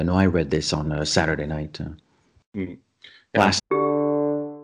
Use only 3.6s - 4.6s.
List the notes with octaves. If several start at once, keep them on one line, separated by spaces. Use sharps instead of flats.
D3 G4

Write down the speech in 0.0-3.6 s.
no, I read this on a Saturday night. Uh, mm. Last